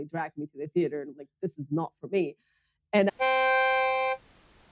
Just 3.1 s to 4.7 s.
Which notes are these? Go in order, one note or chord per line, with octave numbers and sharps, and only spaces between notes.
C5 G5